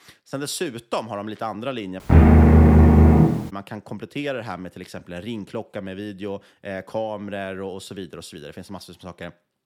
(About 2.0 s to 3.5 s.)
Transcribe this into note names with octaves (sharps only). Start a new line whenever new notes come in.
E1 D#2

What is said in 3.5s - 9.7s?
Man kan komplettera det här med till exempel en ringklocka med video, eh, kameror och, och, så vidare. och så vidare. Det finns massor av saker